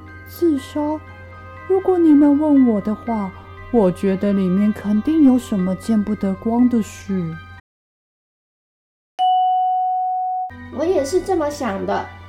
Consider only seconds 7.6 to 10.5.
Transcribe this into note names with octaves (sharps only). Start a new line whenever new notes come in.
F#5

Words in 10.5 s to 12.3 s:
我也是这么想的。